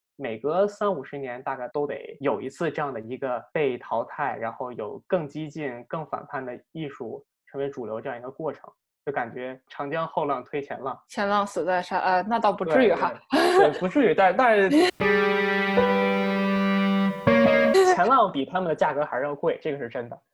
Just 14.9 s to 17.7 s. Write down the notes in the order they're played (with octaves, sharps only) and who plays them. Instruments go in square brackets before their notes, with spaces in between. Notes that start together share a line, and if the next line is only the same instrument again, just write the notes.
[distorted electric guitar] G3 [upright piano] G#4
[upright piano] B4
[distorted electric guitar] A#3 [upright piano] C#5
[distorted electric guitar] A#3 [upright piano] D#5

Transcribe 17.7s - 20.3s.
前浪比他们的价格还是要贵，这个是真的，